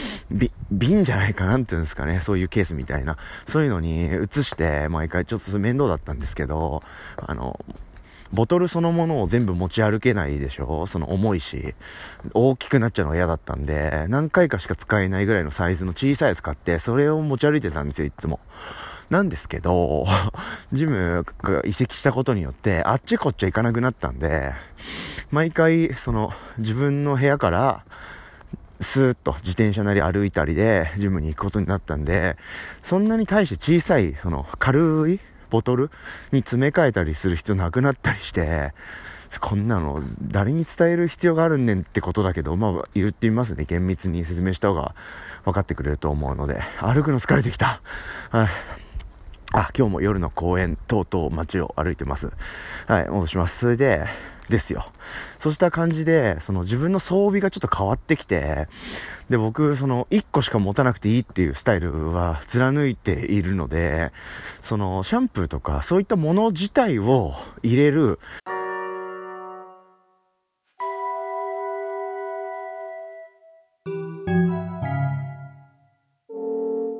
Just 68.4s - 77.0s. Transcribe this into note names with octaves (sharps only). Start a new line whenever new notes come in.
F#3 A#4 D5
G4 E5 F#5 B5
E3 G4
G2 F3 F#4 G5 G#6
E5 F#5 B5 E6
G#2 C#3 F5 G#5 F6 B6
G3 A#3 C#4 A4